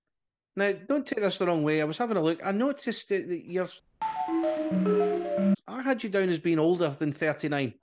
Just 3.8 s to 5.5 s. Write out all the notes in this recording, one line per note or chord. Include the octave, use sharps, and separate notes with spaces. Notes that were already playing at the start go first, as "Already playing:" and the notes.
A5
F#5
E4
D#5
D#4
F#3
G#4
F5
F4
D5
G3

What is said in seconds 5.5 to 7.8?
I had you down as being older than 39.